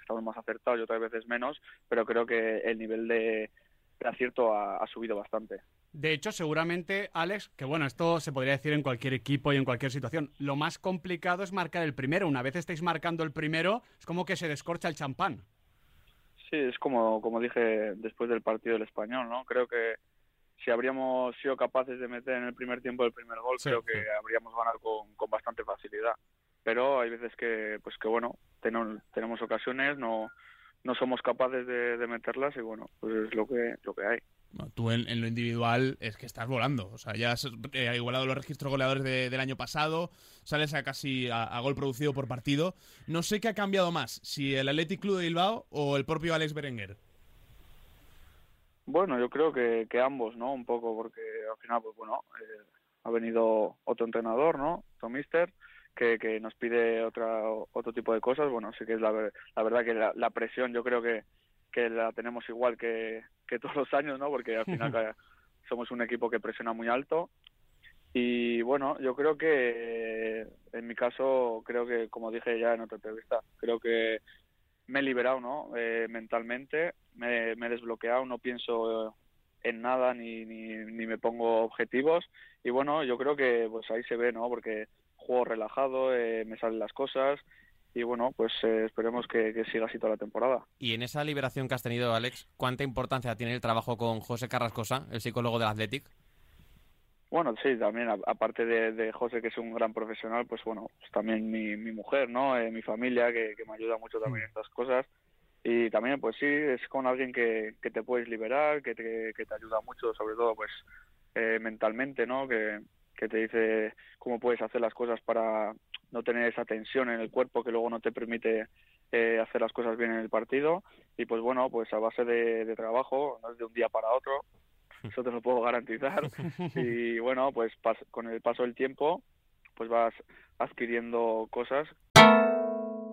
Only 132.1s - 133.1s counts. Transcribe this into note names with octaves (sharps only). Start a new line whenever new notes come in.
A3 B3 A4 A#4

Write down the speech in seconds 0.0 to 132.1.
estamos más acertados y otras veces menos, pero creo que el nivel de, de acierto ha, ha subido bastante. De hecho, seguramente, Alex, que bueno, esto se podría decir en cualquier equipo y en cualquier situación, lo más complicado es marcar el primero. Una vez estáis marcando el primero, es como que se descorcha el champán. Sí, es como como dije después del partido del español, ¿no? Creo que si habríamos sido capaces de meter en el primer tiempo el primer gol, Sí, creo que habríamos ganado con, con bastante facilidad. Pero hay veces que pues que bueno tenemos, tenemos ocasiones, no no somos capaces de, de meterlas y bueno pues es lo que lo que hay. Bueno, tú en, en lo individual es que estás volando. O sea, ya has eh, igualado los registros goleadores de- del año pasado, sales a casi a, a gol producido por partido. No sé qué ha cambiado más, si el Athletic Club de Bilbao o el propio Alex Berenguer. Bueno, yo creo que, que ambos, ¿no? Un poco, porque al final, pues bueno, eh, ha venido otro entrenador, ¿no? Otro mister, que, que nos pide otra, otro tipo de cosas. Bueno, sí que es la, la verdad que la, la presión yo creo que, que la tenemos igual que, que todos los años, ¿no? Porque al final somos un equipo que presiona muy alto. Y bueno, yo creo que en mi caso, creo que, como dije ya en otra entrevista, creo que me he liberado, ¿no? Eh, mentalmente, me, he desbloqueado, no pienso eh, en nada ni, ni, ni me pongo objetivos. Y bueno, yo creo que pues ahí se ve, ¿no? Porque juego relajado, eh, me salen las cosas y bueno, pues eh, esperemos que, que siga así toda la temporada. Y en esa liberación que has tenido, Alex, ¿cuánta importancia tiene el trabajo con José Carrascosa, el psicólogo del Athletic? Bueno, sí, también, aparte de, José, que es un gran profesional, pues bueno, pues también mi, mi mujer, ¿no? Eh, mi familia, que, me ayuda mucho también en estas cosas. Y también, pues sí, es con alguien que, que te puedes liberar, que te, que te ayuda mucho, sobre todo, pues eh, mentalmente, ¿no? Que, que te dice cómo puedes hacer las cosas para no tener esa tensión en el cuerpo que luego no te permite eh, hacer las cosas bien en el partido. Y pues bueno, pues a base de, de trabajo, no es de un día para otro, eso te lo puedo garantizar. Y bueno, pues con el paso del tiempo, pues vas adquiriendo cosas